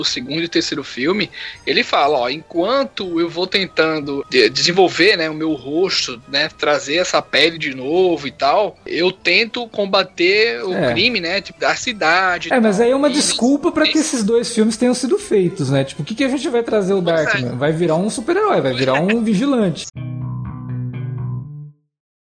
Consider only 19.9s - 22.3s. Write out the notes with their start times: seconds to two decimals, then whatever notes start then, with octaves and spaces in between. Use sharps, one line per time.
19.95 B2 D#3
20.21 B1
20.44 B1
20.69 B2
20.93 B2 D3
21.17 B1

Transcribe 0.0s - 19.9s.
segundo e terceiro filme, ele fala, ó, enquanto eu vou tentando desenvolver, né, o meu rosto, né, trazer essa pele de novo e tal, eu tento combater o é. crime, né, tipo, da cidade. É, mas aí é uma e desculpa para que esses dois filmes tenham sido feitos, né? Tipo, o que, que a gente vai trazer o Darkman? É. Vai virar um super-herói, vai virar um vigilante.